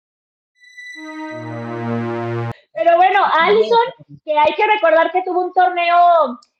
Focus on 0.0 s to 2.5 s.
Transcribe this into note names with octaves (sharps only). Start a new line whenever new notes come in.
B6
D#4
A#2